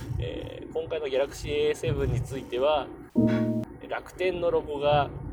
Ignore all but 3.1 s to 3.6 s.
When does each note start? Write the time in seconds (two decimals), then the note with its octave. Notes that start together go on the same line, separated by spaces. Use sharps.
3.15 A#2 A3 D#4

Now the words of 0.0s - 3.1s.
えー、今回の Galaxy A7 については、